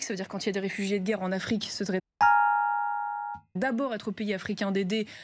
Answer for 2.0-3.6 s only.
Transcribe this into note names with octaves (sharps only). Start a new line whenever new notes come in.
G#5 A#5 F6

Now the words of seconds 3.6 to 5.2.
d'abord être aux pays africains d'aider.